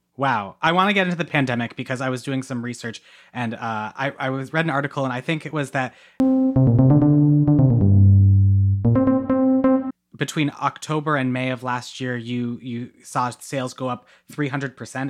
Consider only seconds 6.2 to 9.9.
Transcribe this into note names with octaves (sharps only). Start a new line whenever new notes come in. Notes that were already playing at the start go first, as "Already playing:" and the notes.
Already playing: C4
C3
A#2
C3
D3
D3
D3
C3
A#2
G2
A#2
C4
C4
C4
C4